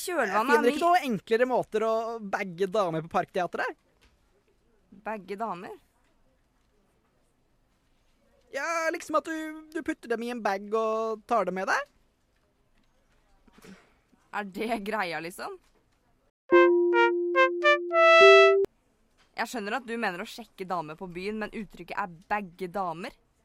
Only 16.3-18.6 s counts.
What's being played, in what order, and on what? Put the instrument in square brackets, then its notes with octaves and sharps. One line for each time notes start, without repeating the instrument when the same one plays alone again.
[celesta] F4 [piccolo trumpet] C5
[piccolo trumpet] A#4
C5
D5
E5
[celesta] G4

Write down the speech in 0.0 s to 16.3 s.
Jeg kjølvannet av finner ny ikke noen enklere måter å bagge damer på Parkteatret. Bagge damer? Ja, liksom at du, du putter dem i en bag og tar dem med deg. Er det greia, liksom?